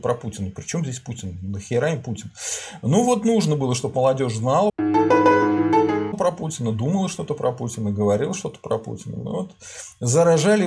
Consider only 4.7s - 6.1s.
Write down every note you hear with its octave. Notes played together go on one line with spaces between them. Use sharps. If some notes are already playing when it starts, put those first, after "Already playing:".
G#2
E3 A4
G#2 B4
G#3 B4
G#2
E3
G#2 A4
G#3 G#4